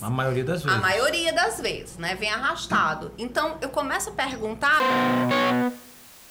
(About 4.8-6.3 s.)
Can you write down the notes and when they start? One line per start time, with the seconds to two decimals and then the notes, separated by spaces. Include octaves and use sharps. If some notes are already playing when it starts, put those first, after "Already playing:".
Already playing: B3 C5
4.90 B2
5.31 B3 C#5